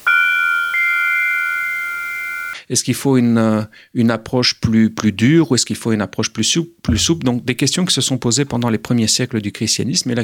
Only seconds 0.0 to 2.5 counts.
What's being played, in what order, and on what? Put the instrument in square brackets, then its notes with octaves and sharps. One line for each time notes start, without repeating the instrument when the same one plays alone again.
[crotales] F6 F#6 D7
C7